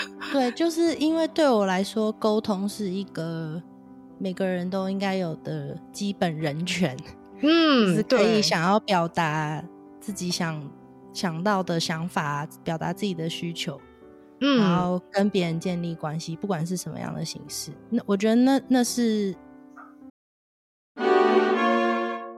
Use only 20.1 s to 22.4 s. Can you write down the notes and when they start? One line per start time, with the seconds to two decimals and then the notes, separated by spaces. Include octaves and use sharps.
21.00 A3 B3 D4 F#4 G4
21.57 A#3 F4 C#5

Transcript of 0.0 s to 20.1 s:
对，就是因为对我来说，沟通是一个每个人都应该有的基本人权。嗯，就是可以想要表达自己想想到的想法，表达自己的需求。嗯，然后跟别人建立关系，不管是什么样的形式，那我觉得那那是，